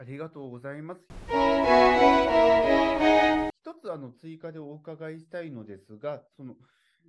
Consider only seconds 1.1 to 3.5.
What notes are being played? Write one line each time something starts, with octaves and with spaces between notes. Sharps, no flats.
C#4 E4 A#4
B3 F#4 B4 E5 G#5
C#4 E4 B4 F#5
A#3 E4 A#4 E5
C#4 E4 G#4 D#5
D#4 G#4 D#5 F#5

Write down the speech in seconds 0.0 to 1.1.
ありがとうございます。